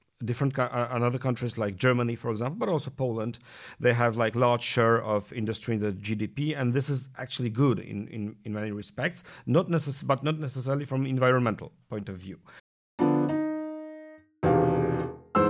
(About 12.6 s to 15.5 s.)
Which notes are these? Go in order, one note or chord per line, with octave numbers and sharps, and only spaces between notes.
D3 F3 B3 D4
D#4
E1 E2 C3 D#3 E3 F5
E2 G#2 C5 C6 E6